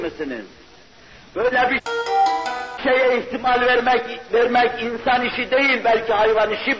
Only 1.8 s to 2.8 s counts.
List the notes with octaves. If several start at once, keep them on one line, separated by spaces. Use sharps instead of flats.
A#4
G4
E4
B3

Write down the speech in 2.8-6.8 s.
şeye ihtimal vermek, vermek insan işi değil, belki hayvan işi